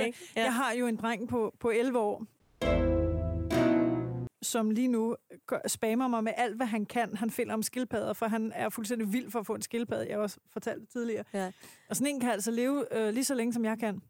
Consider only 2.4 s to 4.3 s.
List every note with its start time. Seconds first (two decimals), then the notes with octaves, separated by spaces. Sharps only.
2.62 G#1 E2 E4 C5
3.50 C#2 B2 F3 F#3 D#4 E4